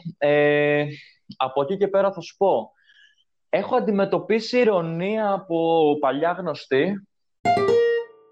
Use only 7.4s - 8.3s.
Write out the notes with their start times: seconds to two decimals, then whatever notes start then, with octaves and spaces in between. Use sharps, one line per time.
7.45 F5
7.57 G4
7.68 A#4